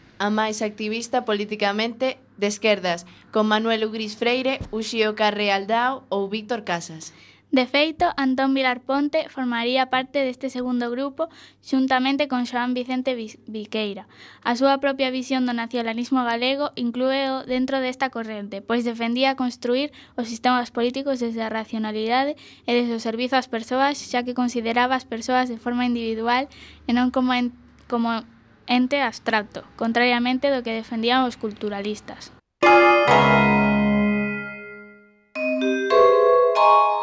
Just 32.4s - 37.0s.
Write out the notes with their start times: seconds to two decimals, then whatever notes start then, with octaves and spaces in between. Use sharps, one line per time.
32.63 F4 G#4 D5 F6 C7 D#7
33.08 C#2 G#3 B3 C#4 A#4 E5 B6
35.35 C4 D#5
35.61 G4
35.90 G#4 B4 C5 E5 C6 C#6
36.55 D#5 G#5 A#5 C6 C#6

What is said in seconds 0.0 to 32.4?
a máis activista políticamente De esquerdas, con Manuel Ugris Freire, Uxío Carrealdao ou Víctor Casas. De feito, Antón Vilar Ponte formaría parte deste segundo grupo xuntamente con Xoán Vicente Viqueira. A súa propia visión do nacionalismo galego inclúeo dentro desta corrente, pois defendía construir os sistemas políticos desde a racionalidade e desde o servizo ás persoas, xa que consideraba as persoas de forma individual e non como, en, como ente abstracto, contrariamente do que defendían os culturalistas.